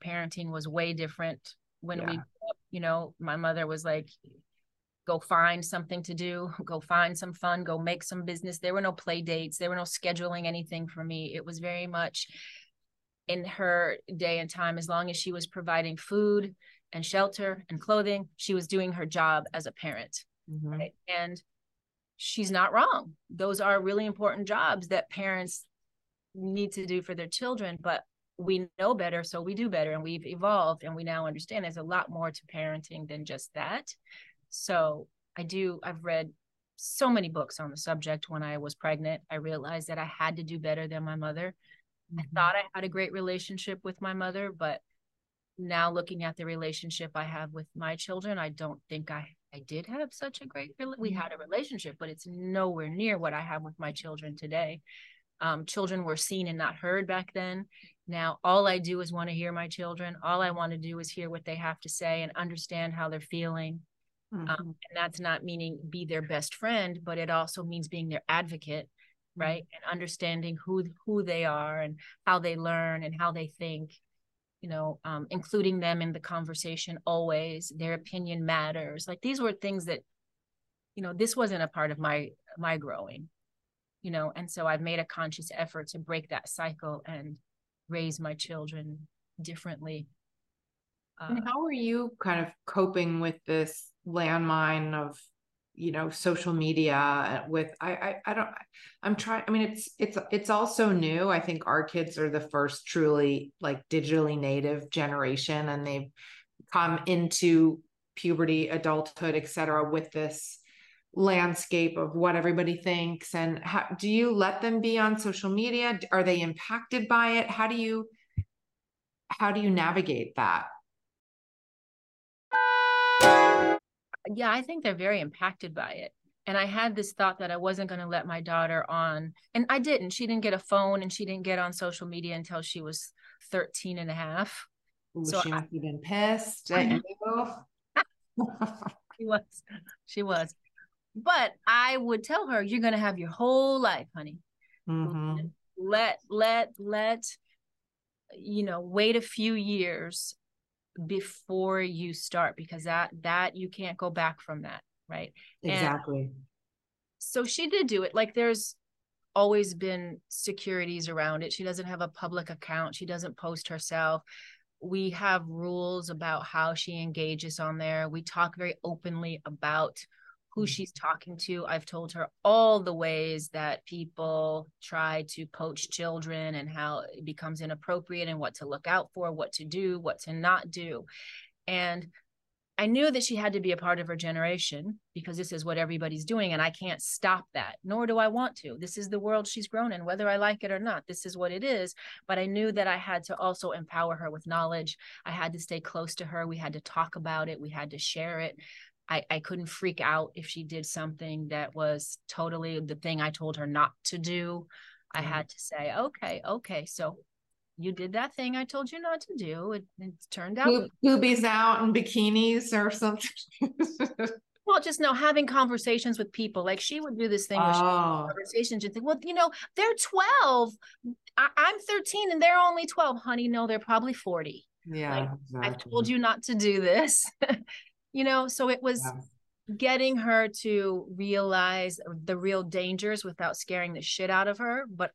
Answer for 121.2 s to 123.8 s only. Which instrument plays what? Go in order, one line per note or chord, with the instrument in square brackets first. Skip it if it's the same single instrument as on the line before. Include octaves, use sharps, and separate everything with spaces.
[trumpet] B4 [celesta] A5 G6
[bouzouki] E3 F#4 [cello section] E4 G#4 [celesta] C5 D5 G#5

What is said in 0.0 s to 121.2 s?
Parenting was way different when yeah. we you know? My mother was like go find something to do go find some fun go make some business there were no play dates there were no scheduling anything for me it was very much in her day and time as long as she was providing food and shelter and clothing. She was doing her job as a parent. Mm-hmm. Right? And she's not wrong. Those are really important jobs that parents need to do for their children, but we know better, so we do better. And we've evolved and we now understand there's a lot more to parenting than just that. So I do, I've read so many books on the subject when I was pregnant. I realized that I had to do better than my mother. Mm-hmm. I thought I had a great relationship with my mother, but now looking at the relationship I have with my children, I don't think I I did have such a great we had a relationship, but it's nowhere near what I have with my children today. Um, children were seen and not heard back then. Now, all I do is want to hear my children. All I want to do is hear what they have to say and understand how they're feeling. Um, mm-hmm. Um, and that's not meaning be their best friend, but it also means being their advocate, right? Mm-hmm. And understanding who who they are and how they learn and how they think. You know, um, including them in the conversation always. Their opinion matters. Like these were things that, you know, this wasn't a part of my my growing you know and so i've made a conscious effort to break that cycle and raise my children differently uh, and how are you kind of coping with this landmine of you know social media uh, with I, I i don't i'm trying i mean it's it's it's also new. I think our kids are the first truly like digitally native generation and they've come into puberty adulthood etc with this landscape of what everybody thinks. And how, do you let them be on social media? Are they impacted by it? How do you how do you navigate that?